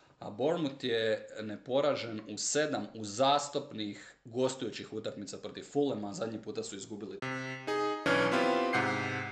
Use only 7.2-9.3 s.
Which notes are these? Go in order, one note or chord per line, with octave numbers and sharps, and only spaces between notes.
C3
D#4 G#4
B1 E3 C#4 D4 C#5 F6
B3 C4 E4 F4 G4
G#2 C3 F#5 G6 C7